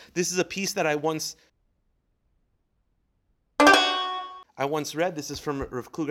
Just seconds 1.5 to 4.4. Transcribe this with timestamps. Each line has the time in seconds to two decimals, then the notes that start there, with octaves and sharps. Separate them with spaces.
3.60 D4
3.67 G4
3.73 F#4